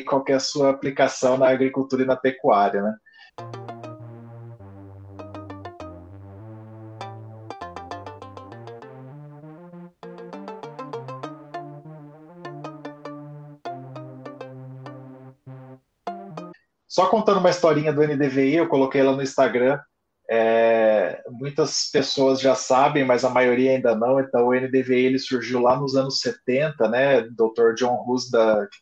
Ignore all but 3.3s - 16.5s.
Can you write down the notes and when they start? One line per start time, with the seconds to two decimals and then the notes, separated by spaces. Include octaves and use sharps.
3.38 A#2 F3 F4
3.53 G3 G4
3.68 F4 F5
3.83 D#4 D#5
3.99 A#2
4.59 G2
5.19 D#4 D#5
5.34 D#4 D#5
5.50 D4 D5
5.65 F4 F5
5.80 F2 D#4 D#5
6.10 G2
6.40 A2
7.01 G3 G4
7.50 G4
7.61 F2 F3 F4
7.76 G3 G4
7.91 G2 F3 F4
8.06 D3 D4
8.22 G2 C4
8.37 C4
8.52 A#2 G3
8.67 A#3
8.82 C3 A3
9.12 D3
9.42 D#3
9.58 F3
9.72 F3
10.03 F3 A#3
10.18 A#3
10.33 D3 G3 D4
10.48 A3 A4
10.63 D3 A#3 A#4
10.79 C4 C5
10.93 C3 A#3 A#4
11.08 C4 C5
11.23 D3 D#4 D#5
11.54 F4 F5
11.85 D#3
11.99 D3
12.14 D#3
12.29 F3
12.44 D3 F4 F5
12.64 D#4 D#5
12.85 D4 D5
13.05 D4 D5
13.65 C3 F4 F5
13.96 D#4 D#5
14.25 D4 D5
14.41 C4 C5
14.86 D4 D5
15.46 C3
16.07 G3 F4 F5
16.31 D#3
16.37 F3 D#4 D#5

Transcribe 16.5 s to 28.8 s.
Só contando uma historinha do NDVI, eu coloquei ela no Instagram. É, muitas pessoas já sabem, mas a maioria ainda não. Então, o NDVI ele surgiu lá nos anos 70, né? Dr. John da, que